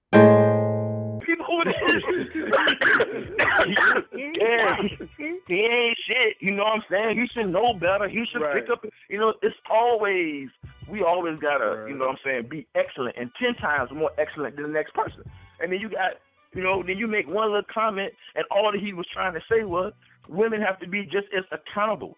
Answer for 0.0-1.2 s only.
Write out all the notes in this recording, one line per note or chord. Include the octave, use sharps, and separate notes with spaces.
A2 G#3 C5 G5